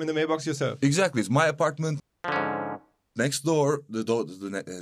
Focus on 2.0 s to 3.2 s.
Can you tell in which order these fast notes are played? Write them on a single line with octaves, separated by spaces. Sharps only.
F3 D3 C#4 G#2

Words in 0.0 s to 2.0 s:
in the mailbox yourself. Exactly. It's my apartment